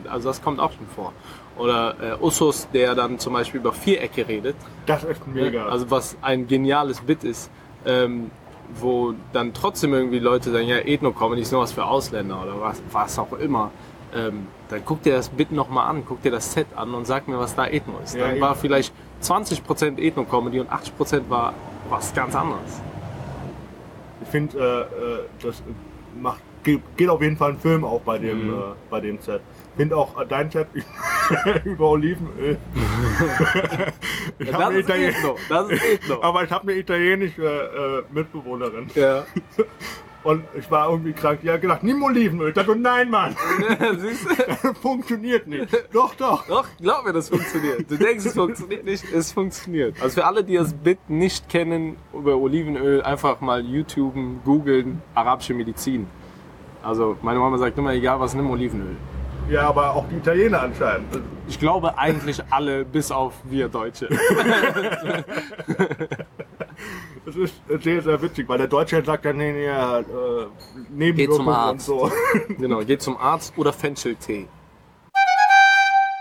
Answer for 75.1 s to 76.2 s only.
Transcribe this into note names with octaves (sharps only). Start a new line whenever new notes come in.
G5
F#5
G#5
G5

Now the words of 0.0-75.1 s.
Also das kommt auch schon vor. Oder äh, Usus, der dann zum Beispiel über Vierecke redet. Das ist mega. Also was ein geniales Bit ist, ähm, wo dann trotzdem irgendwie Leute sagen, ja, Ethno-Comedy ist nur was für Ausländer oder was, was auch immer. Ähm, dann guck dir das Bit nochmal an, guck dir das Set an und sag mir, was da Ethno ist. Ja, dann war vielleicht 20% Ethno-Comedy und 80% war was ganz anderes. Ich finde, äh, äh, das macht, geht, auf jeden Fall ein Film auch bei dem, Mhm. äh, bei dem Set. Ich finde auch äh, dein Set, über Olivenöl. ich hab das, ist Italien- Ethno. das ist Ethno. aber ich habe eine italienische äh, Mitbewohnerin. Ja. Und ich war irgendwie krank. Hat gedacht, nimm Olivenöl. Ich dachte, nein, Mann, Siehst du? funktioniert nicht. Doch, doch. Doch, glaub mir, das funktioniert. Du denkst, es funktioniert nicht, es funktioniert. Also für alle, die das Bit nicht kennen über Olivenöl, einfach mal YouTuben, googeln, arabische Medizin. Also meine Mama sagt immer, egal was, nimm Olivenöl. Ja, aber auch die Italiener anscheinend. Ich glaube eigentlich alle, bis auf wir Deutsche. Das ist sehr, sehr witzig, weil der Deutsche sagt dann, nee, nee, äh, Nebenwirkungen und so. Genau, geht zum Arzt oder Fencheltee.